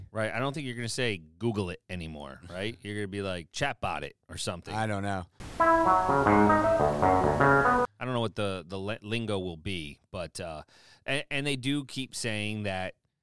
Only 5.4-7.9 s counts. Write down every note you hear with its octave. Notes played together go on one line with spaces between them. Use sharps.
E4
F#3
C#3
G#2
D#4
E5
D2
F#2
D2
C#3
B3